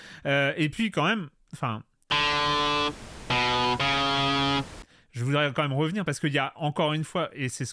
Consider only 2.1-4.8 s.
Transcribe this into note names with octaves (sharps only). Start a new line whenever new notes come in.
D3
B2
C#3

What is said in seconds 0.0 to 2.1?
et puis quand même, enfin,